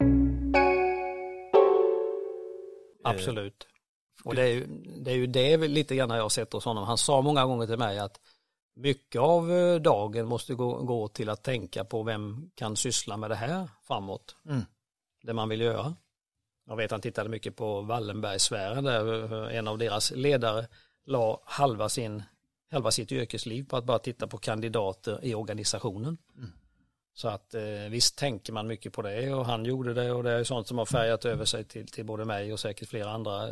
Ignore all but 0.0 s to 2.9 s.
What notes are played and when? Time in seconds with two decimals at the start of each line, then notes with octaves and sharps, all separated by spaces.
0.01 B1 C#4
0.54 F#4 C#5 F#5 G#5 C#7 D#7
1.53 F#4 G4 A4 C5 C#5